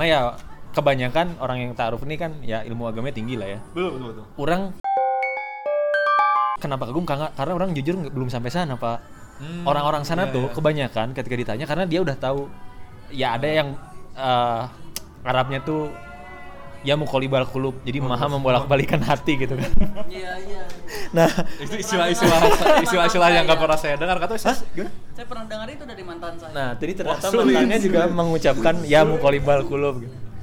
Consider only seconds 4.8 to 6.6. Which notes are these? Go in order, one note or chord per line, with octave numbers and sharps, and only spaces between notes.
G5
C5
C#7
G#5
D5
G6
D6
G#5
C6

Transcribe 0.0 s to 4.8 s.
ya kebanyakan orang yang ta'aruf ini kan ya ilmu agamanya tinggi lah ya. betul betul betul Orang